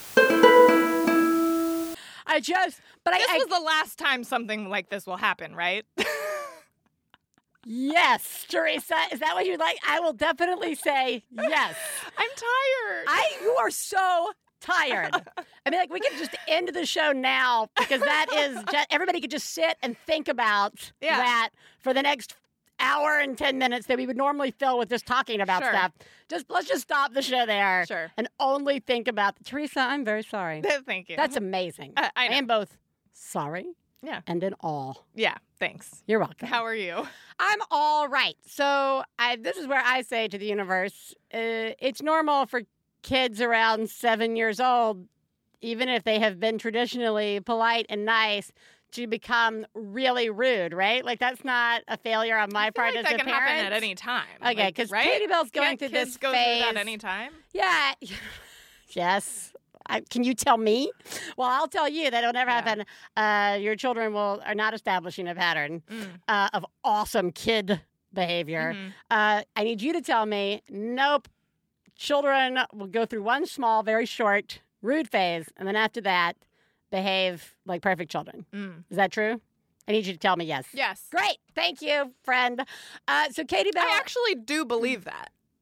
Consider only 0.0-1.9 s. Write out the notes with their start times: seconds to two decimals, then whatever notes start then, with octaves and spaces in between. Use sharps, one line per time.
0.17 C5
0.30 E4
0.43 B4
0.68 E4
1.07 E4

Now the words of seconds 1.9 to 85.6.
I just, but This I, I was the last time something like this will happen, right? yes, Theresa, is that what you'd like? I will definitely say yes. I'm tired. I, you are so tired. I mean, like we could just end the show now because that is just, everybody could just sit and think about Yeah. that for the next hour and 10 minutes that we would normally fill with just talking about Sure. stuff. Just let's just stop the show there. Sure. And only think about Theresa, I'm very sorry. Thank you. That's amazing. I- I know. am both sorry yeah, and in awe. yeah. Thanks. You're welcome. How are you? I'm all right. So I, this is where I say to the universe, uh, it's normal for kids around seven years old, even if they have been traditionally polite and nice, to become really rude, right? Like that's not a failure on my part like as that a can parent. happen at any time. Okay, like, because right? Katie Bell's going through kids this go phase. through that any time. Yeah. yes. I, can you tell me? Well, I'll tell you that it'll never Yeah. happen. Uh, your children will are not establishing a pattern Mm. uh, of awesome kid behavior. Mhm. Uh, I need you to tell me, nope. Children will go through one small, very short, rude phase, and then after that, behave like perfect children. Mm. Is that true? I need you to tell me yes. Yes. Great. Thank you, friend. Uh, so, Katie Bell, I actually do believe that.